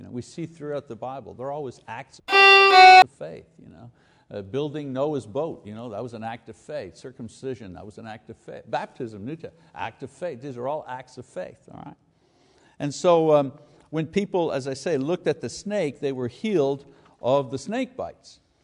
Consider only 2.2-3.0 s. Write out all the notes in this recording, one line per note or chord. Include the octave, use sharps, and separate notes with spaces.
G4
F#4